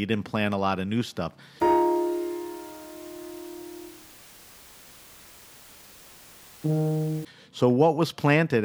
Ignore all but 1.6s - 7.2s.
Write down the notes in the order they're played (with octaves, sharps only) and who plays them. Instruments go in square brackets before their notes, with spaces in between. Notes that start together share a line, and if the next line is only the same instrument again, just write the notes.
[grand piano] D#4 F4 G#4 A#5
[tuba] D#3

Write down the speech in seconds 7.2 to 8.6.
So what was planted?